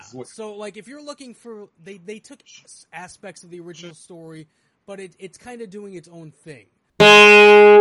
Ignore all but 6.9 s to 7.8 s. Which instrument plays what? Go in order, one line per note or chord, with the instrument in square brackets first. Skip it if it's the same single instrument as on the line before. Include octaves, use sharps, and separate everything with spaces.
[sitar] G#3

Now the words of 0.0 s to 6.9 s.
So like if you're looking for they they took aspects of the original story, but it, it's kind of doing its own thing.